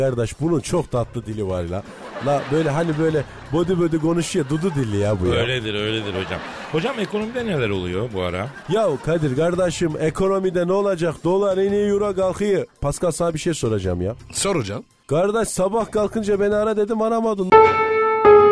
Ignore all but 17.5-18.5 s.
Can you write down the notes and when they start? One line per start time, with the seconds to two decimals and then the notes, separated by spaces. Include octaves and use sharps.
17.52 A4
18.25 G#4